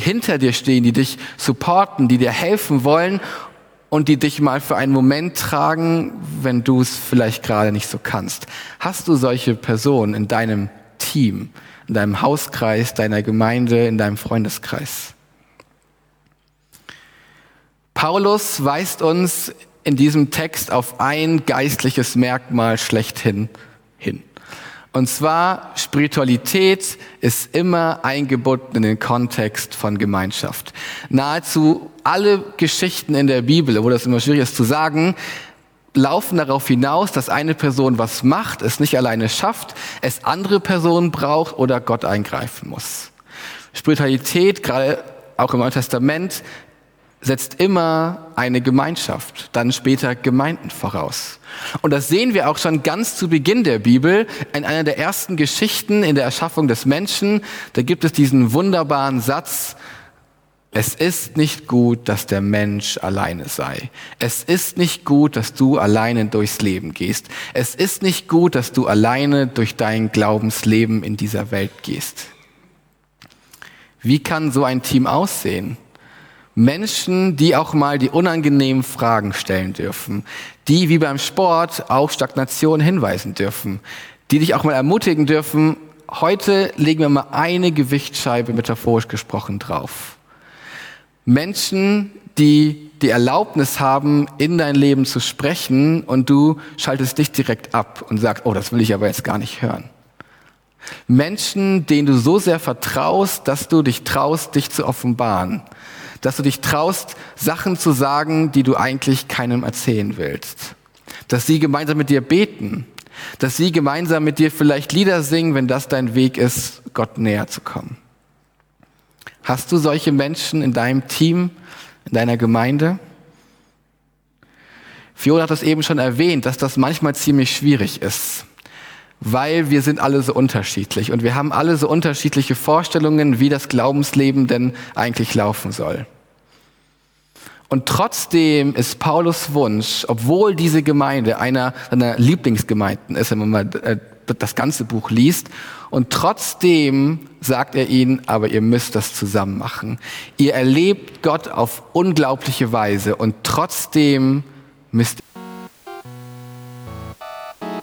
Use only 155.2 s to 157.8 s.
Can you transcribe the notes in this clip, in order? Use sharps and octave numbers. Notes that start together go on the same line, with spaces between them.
F#3 A#3
F4 G4
B2
E2 A2 C#5
D#5 E5 F#5 A5 D6
F#3 A3 D#4 E4 G#4